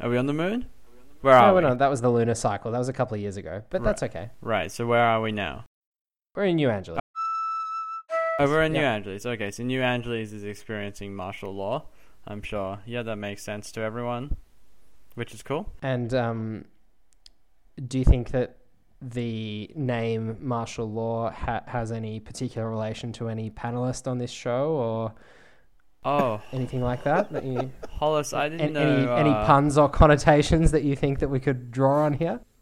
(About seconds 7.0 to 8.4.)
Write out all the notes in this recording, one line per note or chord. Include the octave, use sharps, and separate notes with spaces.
E6
E5